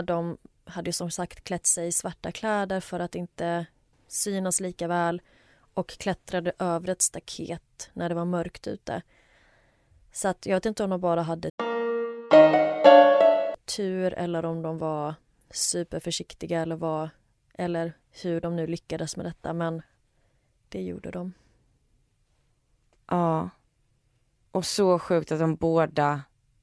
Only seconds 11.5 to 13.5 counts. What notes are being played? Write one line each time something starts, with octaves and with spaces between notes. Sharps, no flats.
A#3
D#3 D#5
F#5
D4 C#5 F5
E5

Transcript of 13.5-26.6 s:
tur eller om de var superförsiktiga eller var, eller hur de nu lyckades med detta men det gjorde de. Ja. Och så sjukt att de båda